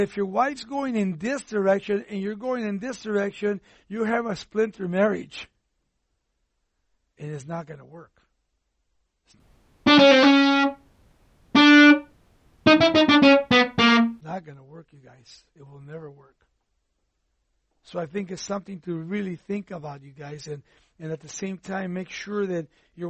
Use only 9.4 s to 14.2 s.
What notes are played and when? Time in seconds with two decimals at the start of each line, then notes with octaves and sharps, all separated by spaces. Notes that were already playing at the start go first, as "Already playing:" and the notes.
9.87 D4
9.99 C#4
10.12 C4
10.24 C#4
11.55 D4
12.67 D#4
12.81 E4
12.95 D#4
13.09 D4
13.23 C#4
13.51 B3
13.79 A#3